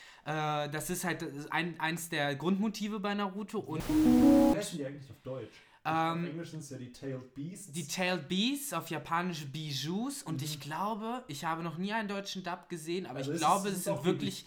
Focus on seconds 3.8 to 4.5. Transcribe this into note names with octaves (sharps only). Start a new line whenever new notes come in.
D#4
B3
D#4
C#4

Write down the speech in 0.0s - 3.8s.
Das ist halt ein, eins der Grundmotive bei Naruto. Wie